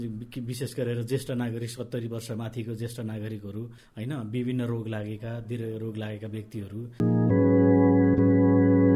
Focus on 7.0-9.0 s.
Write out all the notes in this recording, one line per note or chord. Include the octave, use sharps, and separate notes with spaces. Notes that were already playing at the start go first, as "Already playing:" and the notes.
Already playing: A#2 F3 A#3 D#4 G#4
G#2 F#3 C#4 G#4 B4
G#2 F#3 C#4 G#4 B4